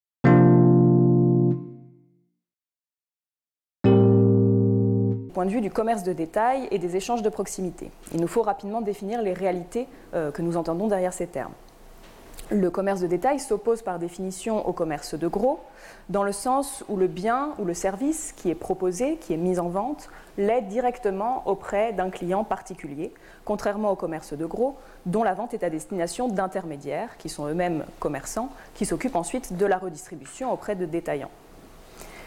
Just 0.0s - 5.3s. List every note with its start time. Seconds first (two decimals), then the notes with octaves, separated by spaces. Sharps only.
0.24 C3 F3 A#3 D4 F4
3.84 A2 G3 C4 G4 A#4